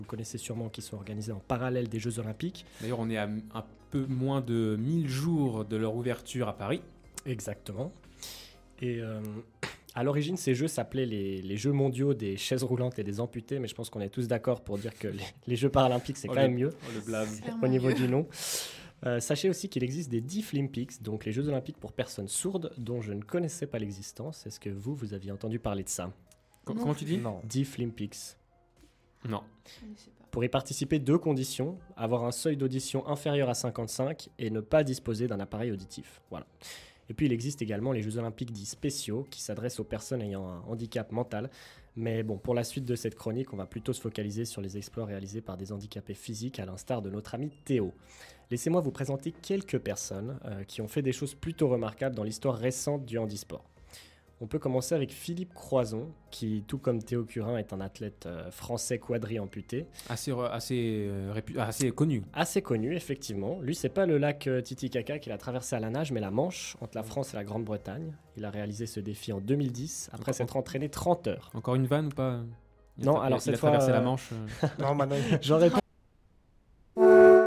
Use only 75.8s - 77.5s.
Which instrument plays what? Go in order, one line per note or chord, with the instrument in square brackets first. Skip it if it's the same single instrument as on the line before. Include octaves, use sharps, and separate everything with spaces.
[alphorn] A3 [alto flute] F#4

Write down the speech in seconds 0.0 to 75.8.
connaissez sûrement qui sont organisés en parallèle des Jeux olympiques. D'ailleurs, on est à un peu moins de 1000 jours de leur ouverture à Paris. Exactement. Et euh, À l'origine, ces jeux s'appelaient les, les Jeux mondiaux des chaises roulantes et des amputés, mais je pense qu'on est tous d'accord pour dire que les, les Jeux paralympiques, c'est Oh, quand le- même mieux Oh, le blâme. Au niveau mieux. du nom. Euh, sachez aussi qu'il existe des Deaflympics, donc les Jeux olympiques pour personnes sourdes, dont je ne connaissais pas l'existence. Est-ce que vous, vous aviez entendu parler de ça? Comment tu dis? Non. Deaflympics. Non. Je ne sais pas. Pour y participer, deux conditions avoir un seuil d'audition inférieur à 55 et ne pas disposer d'un appareil auditif. Voilà. Et puis il existe également les Jeux Olympiques dits spéciaux qui s'adressent aux personnes ayant un handicap mental. Mais bon, pour la suite de cette chronique, on va plutôt se focaliser sur les exploits réalisés par des handicapés physiques, à l'instar de notre ami Théo. Laissez-moi vous présenter quelques personnes euh, qui ont fait des choses plutôt remarquables dans l'histoire récente du handisport. On peut commencer avec Philippe Croison, qui, tout comme Théo Curin, est un athlète euh, français quadri-amputé. Assez, re- assez, euh, ah, assez connu. Assez connu, effectivement. Lui, c'est pas le lac euh, Titicaca qu'il a traversé à la nage, mais la Manche, entre la France et la Grande-Bretagne. Il a réalisé ce défi en 2010, après s'être entraîné 30 heures. Encore une vanne ou pas? Il Non, alors il cette a traversé fois, la euh, Manche. euh, Non, maintenant, il- J'aurais pu.